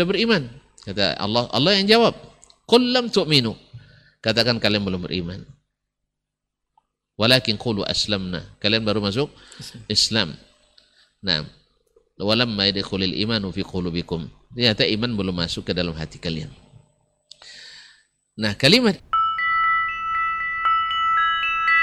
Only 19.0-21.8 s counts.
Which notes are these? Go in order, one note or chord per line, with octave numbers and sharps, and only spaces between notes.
E6
B6
B6
E7
B6
B6
E6
F#7
G#6
E7
B6